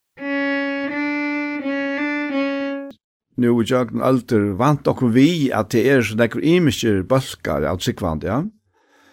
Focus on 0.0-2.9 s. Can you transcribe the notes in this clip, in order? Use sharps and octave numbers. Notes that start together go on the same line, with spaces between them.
C#4
D4
C#4
D4
C#4